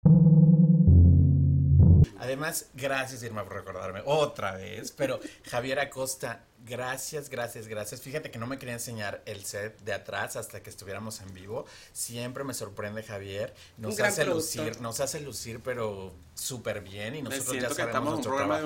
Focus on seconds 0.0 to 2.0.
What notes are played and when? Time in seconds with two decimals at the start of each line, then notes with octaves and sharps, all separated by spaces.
0.05 D#3 F3 F#3
0.87 F2 C#3
1.79 F#2 C#3 E3 F#3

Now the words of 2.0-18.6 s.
Además, gracias Irma por recordarme otra vez. Pero Javier Acosta, gracias, gracias, gracias. Fíjate que no me quería enseñar el set de atrás hasta que estuviéramos en vivo. Siempre me sorprende Javier. Nos hace productor. lucir, nos hace lucir, pero súper bien. Y Me nosotros siento ya que sabemos estamos en un programa de.